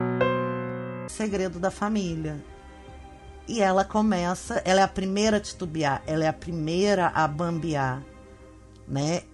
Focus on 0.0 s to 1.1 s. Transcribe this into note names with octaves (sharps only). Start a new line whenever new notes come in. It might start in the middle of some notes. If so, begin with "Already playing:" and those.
Already playing: B2 F#3
C5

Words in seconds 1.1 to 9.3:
segredo da família. E ela começa, ela é a primeira a titubear, ela é a primeira a bambear, né?